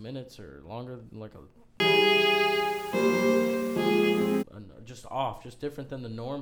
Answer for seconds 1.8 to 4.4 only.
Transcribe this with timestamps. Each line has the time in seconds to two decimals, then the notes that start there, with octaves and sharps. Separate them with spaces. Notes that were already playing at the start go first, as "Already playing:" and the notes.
Already playing: E3 G3 G#4
2.93 G3 A#3 C5
3.14 G3 A#3
3.76 F3 G#3 G#4
4.17 G#3 C4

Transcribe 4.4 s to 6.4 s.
just off, just different than the norm.